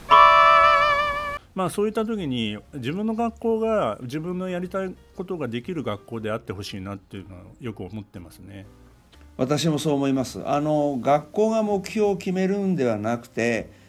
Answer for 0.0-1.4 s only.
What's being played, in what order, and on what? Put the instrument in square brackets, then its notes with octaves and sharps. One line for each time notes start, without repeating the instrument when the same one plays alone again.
[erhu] D5 [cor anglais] E5 [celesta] B5 C#6 D6